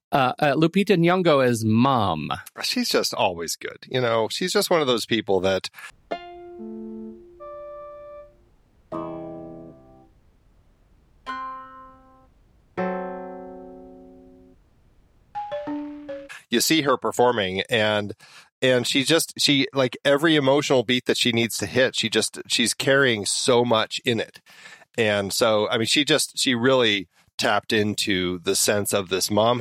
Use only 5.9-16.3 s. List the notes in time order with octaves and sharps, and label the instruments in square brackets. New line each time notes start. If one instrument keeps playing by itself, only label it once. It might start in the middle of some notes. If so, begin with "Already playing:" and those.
[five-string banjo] F4 F5
[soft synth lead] A3
D5
[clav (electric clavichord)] E2 D#5 [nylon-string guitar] C3 G3 E4
[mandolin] C4 C6 F#6
[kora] F#3 C4 A4
[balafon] G#5
D5
D4
C#5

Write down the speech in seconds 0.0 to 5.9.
Uh, uh, Lupita Nyong'o as mom. she's just always good. You know, she's just one of those people that